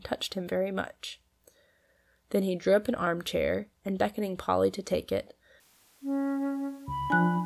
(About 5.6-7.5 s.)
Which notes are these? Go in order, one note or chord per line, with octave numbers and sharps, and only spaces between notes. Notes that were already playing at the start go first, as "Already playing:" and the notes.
C#4
C#2 B5
F3 D4 G#5 F#6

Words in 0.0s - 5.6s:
touched him very much. Then he drew up an armchair, and beckoning Polly to take it,